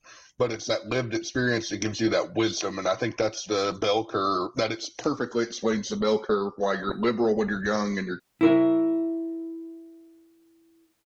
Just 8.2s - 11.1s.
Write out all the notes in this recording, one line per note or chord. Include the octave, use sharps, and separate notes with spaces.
E4 A#4 E5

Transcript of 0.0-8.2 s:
but it's that lived experience that gives you that wisdom. And I think that's the bell curve. That it's perfectly explains the bell curve why you're liberal when you're young and you're